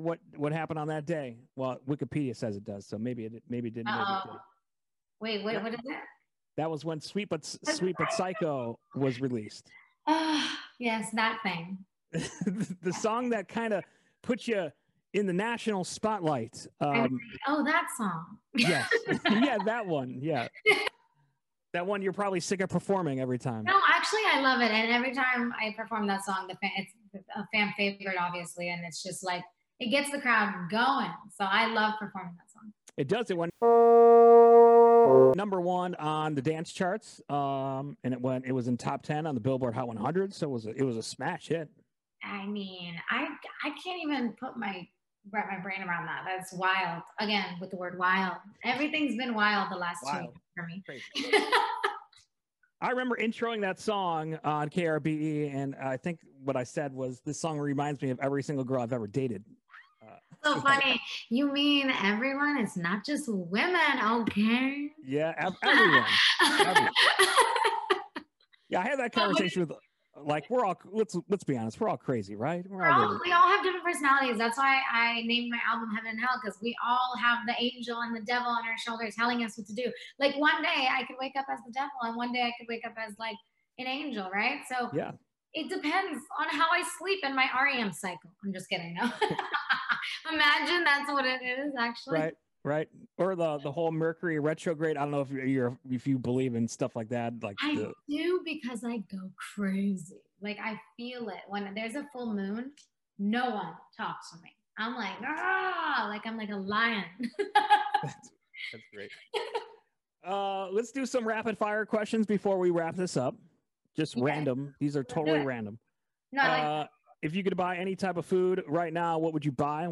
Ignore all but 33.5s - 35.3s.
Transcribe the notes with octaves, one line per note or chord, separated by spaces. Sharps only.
A#3
C3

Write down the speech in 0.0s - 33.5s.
what what happened on that day? Well, Wikipedia says it does, so maybe it maybe it didn't. Maybe it did. Wait, wait, yeah. what is that? That was when Sweet but Sweet but Psycho was released. Yes, that thing. the song that kind of put you in the national spotlight. Um, oh, that song. yes. yeah, that one. Yeah. that one you're probably sick of performing every time. No, actually, I love it. And every time I perform that song, the fan, it's a fan favorite, obviously. And it's just like, it gets the crowd going. So I love performing that song. It does. It went